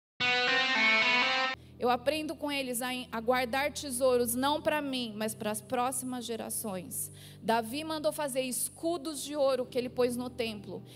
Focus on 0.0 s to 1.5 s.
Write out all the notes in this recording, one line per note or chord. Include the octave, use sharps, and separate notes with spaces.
B3
C4
A3
B3
C4